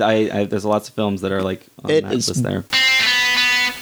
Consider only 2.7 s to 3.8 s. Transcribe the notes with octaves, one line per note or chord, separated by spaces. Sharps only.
C4
A3
B3
B3